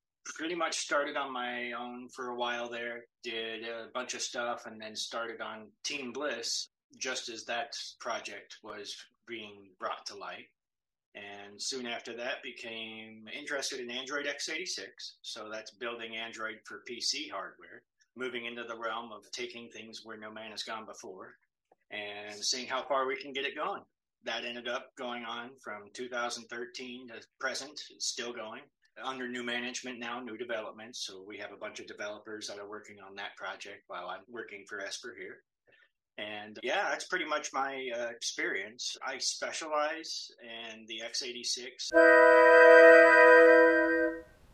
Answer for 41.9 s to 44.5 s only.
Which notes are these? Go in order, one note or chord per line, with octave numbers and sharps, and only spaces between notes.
E4 B4 D#5 G6